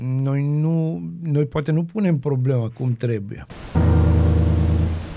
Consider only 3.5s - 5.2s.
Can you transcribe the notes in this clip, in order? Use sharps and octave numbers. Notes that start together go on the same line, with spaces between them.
E2 A2 D#3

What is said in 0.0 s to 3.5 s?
noi nu, noi poate nu punem problema cum trebuie.